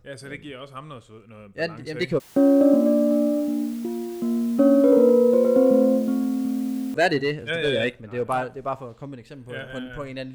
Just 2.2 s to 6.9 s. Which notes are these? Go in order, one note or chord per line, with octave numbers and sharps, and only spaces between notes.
C#4 F4 C#5
D4 D5
A#3
D4 D5
D4
A#3
F4
A#3
C#4 D4 C#5
B4
A#4
A#3 B4
B4
F4 C5
B4
C4 C5
A3
C4
A3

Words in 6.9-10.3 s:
være, det er det. Altså, Ja, det ved ja, jeg ikke, men det er jo bare, det er bare for at komme med et eksempel på, Ja, ja, ja, på, en, på en anden